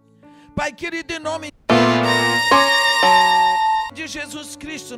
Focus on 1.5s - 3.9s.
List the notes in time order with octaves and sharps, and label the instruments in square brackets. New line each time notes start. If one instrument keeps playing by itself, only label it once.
[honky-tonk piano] A#2 B3 [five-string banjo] A3 [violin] F4 B4
[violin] A#5 A#6
[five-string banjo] C#4 C#5 [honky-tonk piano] C6 D6
[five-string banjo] F#3 [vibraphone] A5